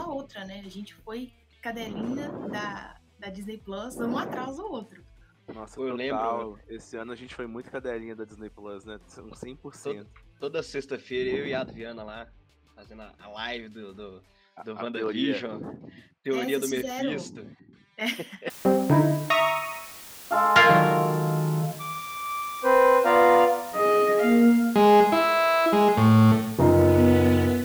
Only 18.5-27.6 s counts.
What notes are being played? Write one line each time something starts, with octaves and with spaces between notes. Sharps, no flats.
G3 C4
D3 D#4 E4
E5 A#5 C#6 D#6
G#3 A4 F5
A#3 F4 A#4
D#3 F#3
D6
C4 B4 C5
B3 F4 D5 F5 A#5
G#4 D#5
A#3 F5
G#3
E4
G#3
A2
F#1 B3 D#4 F4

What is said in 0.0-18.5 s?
da outra, né? A gente foi cadelinha da, da Disney Plus, um atrás do outro. Nossa, Eu total. Esse ano a gente foi muito cadelinha da Disney Plus, né? Uns 100%. Toda sexta-feira eu e a Adriana lá, fazendo a live do, do, do A- a WandaVision, teoria É, do. Mephisto.